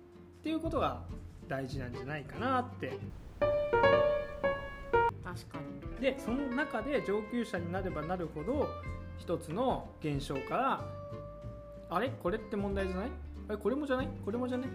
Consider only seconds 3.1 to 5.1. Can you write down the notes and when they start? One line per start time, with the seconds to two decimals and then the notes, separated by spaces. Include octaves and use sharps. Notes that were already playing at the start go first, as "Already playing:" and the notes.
3.42 D5
3.73 A#4
3.83 C#5
3.93 D5
4.44 C#5
4.93 A#4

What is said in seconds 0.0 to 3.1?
ていうことが大事なんじゃないかなって。